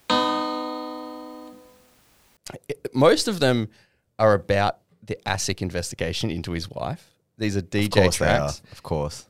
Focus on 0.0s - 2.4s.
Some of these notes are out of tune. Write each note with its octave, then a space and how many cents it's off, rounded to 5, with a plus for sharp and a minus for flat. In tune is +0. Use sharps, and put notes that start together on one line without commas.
B3 +30 D#4 -20